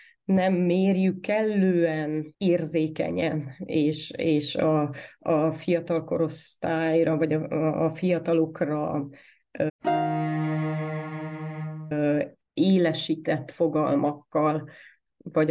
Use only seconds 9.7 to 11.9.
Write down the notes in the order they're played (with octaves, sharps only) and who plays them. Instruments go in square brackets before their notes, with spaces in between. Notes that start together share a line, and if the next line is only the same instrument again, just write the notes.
[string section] D#3 [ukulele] D#4 F#4 F5